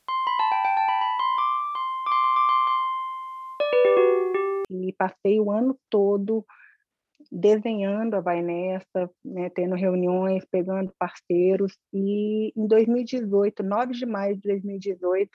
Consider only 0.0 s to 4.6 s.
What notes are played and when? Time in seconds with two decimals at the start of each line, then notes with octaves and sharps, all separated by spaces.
0.08 C6
0.27 B5
0.39 A5
0.52 G5
0.65 G5
0.77 A5
0.88 B5
1.01 B5
1.19 C6
1.38 D6
1.75 C6
2.06 D6
2.12 C6
2.24 C6
2.36 D6
2.49 C6
2.67 C6
3.60 D5
3.73 B4
3.85 G4
3.97 F#4
4.34 G4